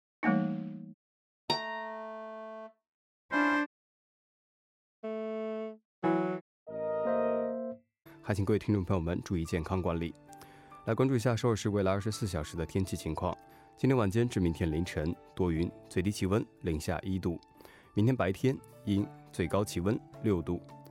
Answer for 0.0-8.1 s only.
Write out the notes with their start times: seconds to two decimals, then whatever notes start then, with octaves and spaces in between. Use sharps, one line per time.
0.23 E3 G3 A3 A#3 D#4
1.50 A3 A#5
3.32 C#4 D4 E4 F4 C5
5.04 A3
6.04 E3 F#3
6.68 A1 A#4 D#5
7.05 A#3 C5 E5